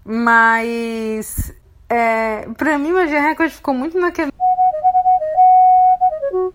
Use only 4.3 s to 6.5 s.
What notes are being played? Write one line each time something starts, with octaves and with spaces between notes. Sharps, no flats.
F#5
F#5
D#5
F#5
F#5
F#5
D#5
F#5
F#5
D#5
C#5
F#4